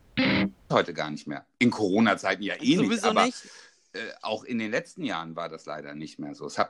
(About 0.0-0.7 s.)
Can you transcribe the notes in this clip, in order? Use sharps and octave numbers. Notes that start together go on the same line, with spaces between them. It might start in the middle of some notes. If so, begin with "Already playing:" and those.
G3 C4 C#4 D#4